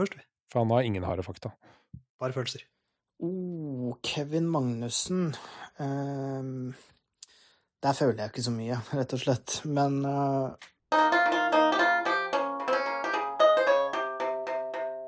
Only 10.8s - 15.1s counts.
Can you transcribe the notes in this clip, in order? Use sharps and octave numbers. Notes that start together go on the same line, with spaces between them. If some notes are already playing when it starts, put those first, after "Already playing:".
D#4
A#3
F4
D#3
F4
A#3 D#4
G4
C#3 F4
F3 G4
A#3 C#4
C#3
C4
C#4
A#3
G4
C#3 G#4
G#3 D#5
C5
C#3 C#5
C3 G4
C3
C3
C3